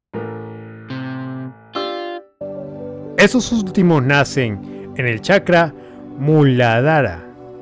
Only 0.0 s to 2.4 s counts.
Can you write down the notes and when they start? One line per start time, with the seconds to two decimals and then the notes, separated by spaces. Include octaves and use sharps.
0.14 A1 A2 A#4
0.90 C3
1.75 D4 F4 G4 E6